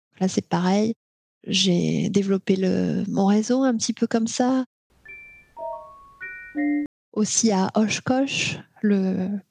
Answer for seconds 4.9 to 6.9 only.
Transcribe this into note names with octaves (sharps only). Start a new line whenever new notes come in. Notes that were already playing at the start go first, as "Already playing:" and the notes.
A6 D7
D#5 E5 A#5
C#6
F#6 A#6 D7
D4 C#5 F5 A#6 C7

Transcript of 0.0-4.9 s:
Là, c'est pareil j'ai développé le, mon réseau un petit peu comme ça.